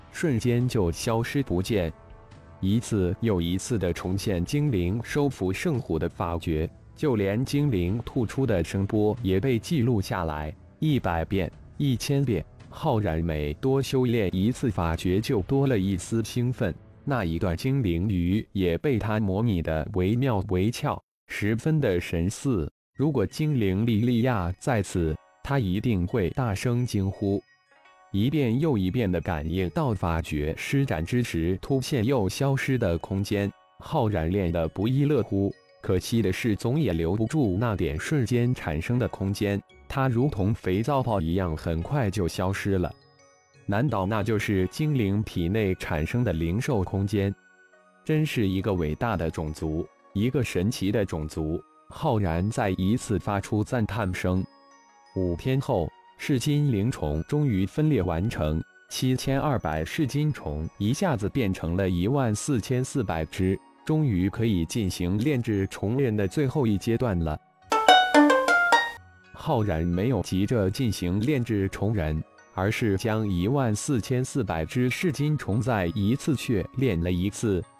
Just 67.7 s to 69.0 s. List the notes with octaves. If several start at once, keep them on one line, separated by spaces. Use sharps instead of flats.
A4
F#5
D4
C5
F5
A#5